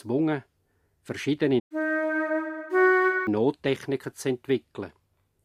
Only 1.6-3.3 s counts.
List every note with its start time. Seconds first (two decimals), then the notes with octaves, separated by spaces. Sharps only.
1.73 D#4
2.71 F#4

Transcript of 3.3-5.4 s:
Nottechniken zu entwickeln.